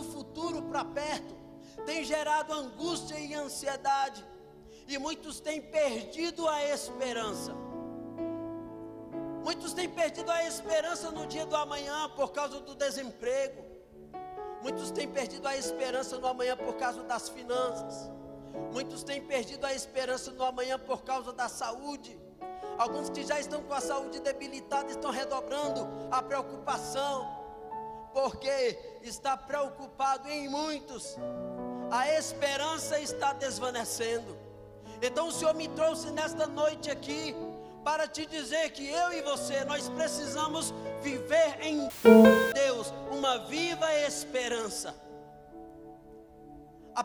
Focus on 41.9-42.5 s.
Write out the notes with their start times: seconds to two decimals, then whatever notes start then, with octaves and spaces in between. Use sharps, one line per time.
42.05 A3 A#4
42.25 C5